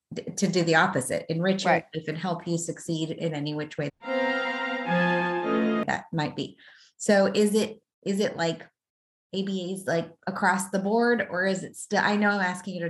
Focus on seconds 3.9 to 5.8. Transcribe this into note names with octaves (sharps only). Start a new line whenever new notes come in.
B3 C4 F5 A#5
F3 F4 G#5 A5
E3 A3 C#4 F4 D#5 F5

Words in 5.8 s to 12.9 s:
that might be. So is it, is it like ABAs like across the board or is it still, I know I'm asking you to